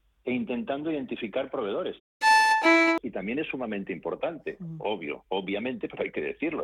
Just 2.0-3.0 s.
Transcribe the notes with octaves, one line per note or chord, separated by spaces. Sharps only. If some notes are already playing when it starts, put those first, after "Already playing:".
A5
E4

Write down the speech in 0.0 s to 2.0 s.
e intentando identificar proveedores.